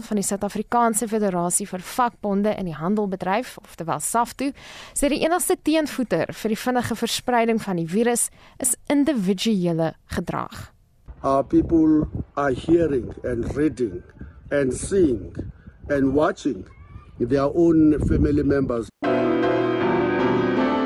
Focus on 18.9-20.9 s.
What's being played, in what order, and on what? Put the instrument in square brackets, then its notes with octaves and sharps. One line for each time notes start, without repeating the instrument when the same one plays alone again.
[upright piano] B2 B3 F4 C5 E5 [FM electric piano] D4
[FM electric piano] E4
[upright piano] B2 B3 F4 C5 E5
[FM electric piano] E4
[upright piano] E2 B2 G3 [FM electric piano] F4
[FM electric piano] D4
[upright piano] E2 B2 G3 [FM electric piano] C4
[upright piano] A3 D4 A4 [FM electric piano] C4